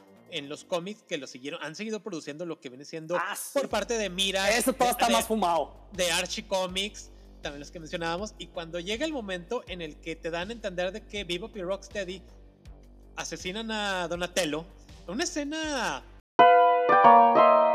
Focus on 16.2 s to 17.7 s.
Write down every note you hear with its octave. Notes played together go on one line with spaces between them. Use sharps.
B4 F5
D5 G5
A#3 C#5
D#5 E5 C6